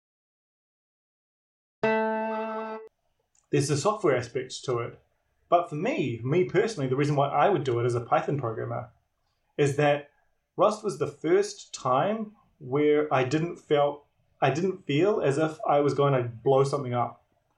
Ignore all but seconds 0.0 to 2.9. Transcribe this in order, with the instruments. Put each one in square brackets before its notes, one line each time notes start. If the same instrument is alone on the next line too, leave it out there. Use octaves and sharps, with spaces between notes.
[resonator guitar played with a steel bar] A3